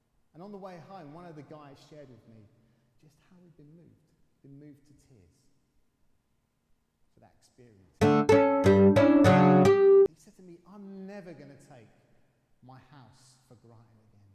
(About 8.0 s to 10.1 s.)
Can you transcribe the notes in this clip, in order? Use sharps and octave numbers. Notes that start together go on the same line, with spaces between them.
D3 A3
C#4 A4
G2 G3
C#4 D4 E4
C#3 F#3 D4
G4